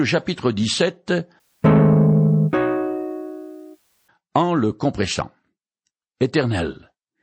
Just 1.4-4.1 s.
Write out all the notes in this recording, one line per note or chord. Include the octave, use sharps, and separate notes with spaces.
D#3 G#3 A3 C4 A4 C#5
D#4 F#4 C#5